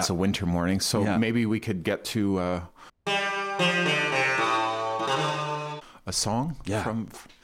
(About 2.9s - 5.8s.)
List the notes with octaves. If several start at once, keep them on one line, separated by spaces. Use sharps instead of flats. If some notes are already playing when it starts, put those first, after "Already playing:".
G3
F3
D3
C3
A2
A2
C3
D3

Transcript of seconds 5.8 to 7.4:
a song Yeah. from.